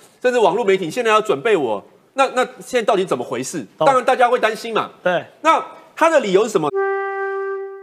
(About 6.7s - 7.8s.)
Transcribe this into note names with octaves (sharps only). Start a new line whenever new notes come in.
G4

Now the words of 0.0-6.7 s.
甚至网络媒体现在要准备我，那那现在到底怎么回事？当然大家会担心嘛。对，那他的理由是什么？